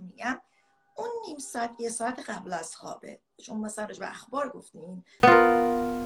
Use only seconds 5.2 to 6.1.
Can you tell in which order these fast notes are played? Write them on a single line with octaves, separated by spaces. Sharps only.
B3 F4 A#4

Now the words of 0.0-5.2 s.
میگم اون نیم ساعت یه ساعت قبل از خوابه. چون مثلا به اخبار گفتین.